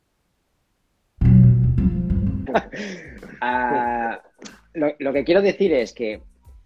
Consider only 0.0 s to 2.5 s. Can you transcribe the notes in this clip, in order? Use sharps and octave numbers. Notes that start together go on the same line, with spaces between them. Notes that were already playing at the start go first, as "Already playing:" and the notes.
B2 F#3
B2
D1
F3 G3
G2
C4